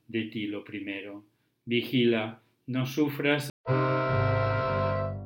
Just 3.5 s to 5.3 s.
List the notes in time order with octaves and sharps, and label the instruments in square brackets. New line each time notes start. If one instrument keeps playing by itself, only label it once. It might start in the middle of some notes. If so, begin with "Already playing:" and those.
[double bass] C3 D#4 [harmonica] A#4 C5 E5
[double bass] G#1 C3
G1